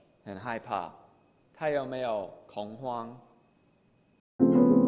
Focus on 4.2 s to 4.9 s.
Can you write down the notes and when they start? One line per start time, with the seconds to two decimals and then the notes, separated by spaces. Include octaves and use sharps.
4.39 C#3 F3 A3 C4
4.55 B3 C#4
4.71 A3 C4